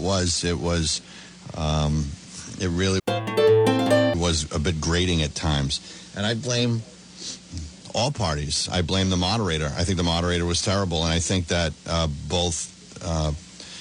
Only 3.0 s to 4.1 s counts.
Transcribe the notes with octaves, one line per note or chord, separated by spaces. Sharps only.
A2 C5 F5
A3
A4 D5
A2
C4 G5
F5
A2 D5 G5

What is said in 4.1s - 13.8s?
was a bit grating at times. And I blame all parties. I blame the moderator. I think the moderator was terrible, and I think that uh, both uh,